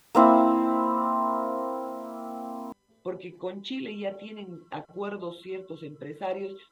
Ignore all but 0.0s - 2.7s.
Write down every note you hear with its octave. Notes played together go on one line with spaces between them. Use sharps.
A#3 C4 E4